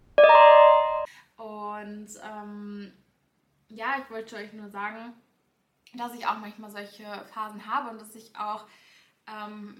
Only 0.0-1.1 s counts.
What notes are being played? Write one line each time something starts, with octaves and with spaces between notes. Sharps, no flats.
D5
D#5
A#5
C6